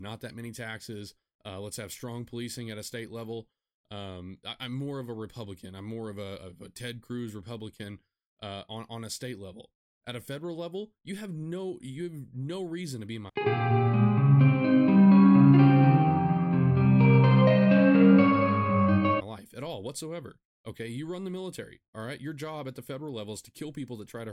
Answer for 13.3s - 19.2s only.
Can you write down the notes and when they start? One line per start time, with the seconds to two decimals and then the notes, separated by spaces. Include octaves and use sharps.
13.37 G#4
13.46 A#2 G4
13.70 A#2
13.94 G#3
14.17 C#3
14.41 C4
14.64 D#4
14.88 G3
15.12 C#4
15.35 C#3
15.54 F4
15.59 C4 G4
15.82 D#3
16.06 F2
16.29 F2
16.53 C3
16.77 G3
17.00 C3 A#4
17.23 G3 C5
17.47 G3 D#5
17.71 C#4 C5
17.94 G3 A#4
18.18 G#2 C#5
18.42 G#3
18.65 G2
18.88 D#4
19.05 C#5